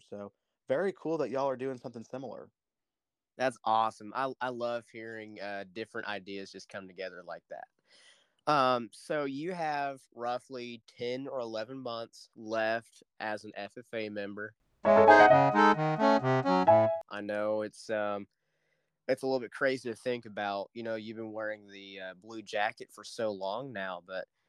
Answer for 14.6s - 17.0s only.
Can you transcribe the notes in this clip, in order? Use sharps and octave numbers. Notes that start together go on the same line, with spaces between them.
G#3 C#5 E5
A4 C#5
D#4 G#4 C5 E5 G#5
D#5 F#5
C#3 D#5 F#5
G#3 D#4 A4
D#3
A3 C#4
C3
F#3 C#4
A2 E5 G#5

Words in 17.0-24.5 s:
I know it's um it's a little bit crazy to think about. You know, you've been wearing the uh, blue jacket for so long now, but